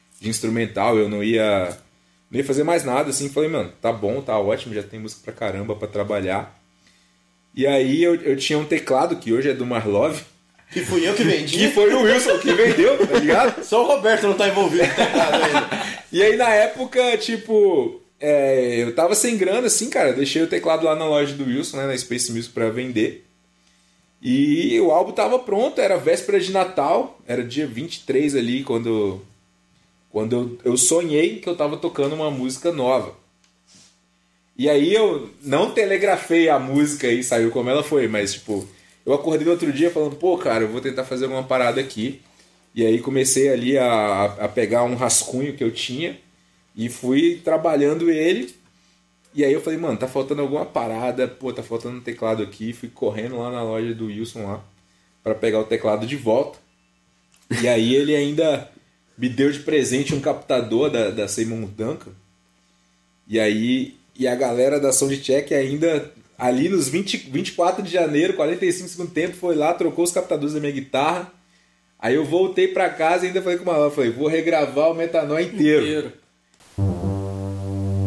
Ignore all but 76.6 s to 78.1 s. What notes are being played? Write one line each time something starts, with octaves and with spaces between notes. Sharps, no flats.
G2
F2
G2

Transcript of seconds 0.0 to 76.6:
de instrumental, eu não ia não ia fazer mais nada, assim, falei, mano, tá bom, tá ótimo, já tem música pra caramba pra trabalhar. E aí eu, eu tinha um teclado que hoje é do Marlov. Que fui eu que vendi. Que foi o Wilson que vendeu, tá ligado? Só o Roberto não tá envolvido no teclado ainda. E aí na época, tipo, é, eu tava sem grana, assim, cara. Deixei o teclado lá na loja do Wilson, né, na Space Music pra vender. E o álbum tava pronto, era véspera de Natal, era dia 23 ali, quando, quando eu, eu sonhei que eu tava tocando uma música nova. E aí eu não telegrafei a música e saiu como ela foi, mas tipo, eu acordei no outro dia falando, pô, cara, eu vou tentar fazer alguma parada aqui. E aí comecei ali a, a pegar um rascunho que eu tinha e fui trabalhando ele. E aí eu falei, mano, tá faltando alguma parada, pô, tá faltando um teclado aqui. Fui correndo lá na loja do Wilson lá para pegar o teclado de volta. E aí ele ainda me deu de presente um captador da, da Seymour Duncan. E aí e a galera da Soundcheck ainda ali nos 20, 24 de janeiro, 45 segundo tempo, foi lá, trocou os captadores da minha guitarra. Aí eu voltei pra casa e ainda falei com o Malan, falei, vou regravar o Metanol inteiro. Inteiro.